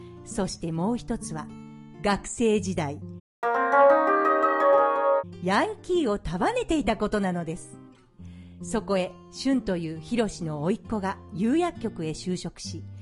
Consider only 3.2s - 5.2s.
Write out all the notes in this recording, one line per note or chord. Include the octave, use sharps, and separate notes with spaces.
A#3
C4
C#4
D#4
G4
D#5
D#5
C#5
G#4 A#4
C#5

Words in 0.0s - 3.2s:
そしてもう一つは、学生時代、